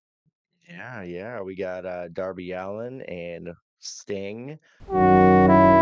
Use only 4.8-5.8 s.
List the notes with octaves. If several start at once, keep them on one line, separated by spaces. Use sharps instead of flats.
F#2 D#3 F#3 F#4
E4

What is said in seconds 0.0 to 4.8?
yeah, yeah, we got uh, Darby Allin and Sting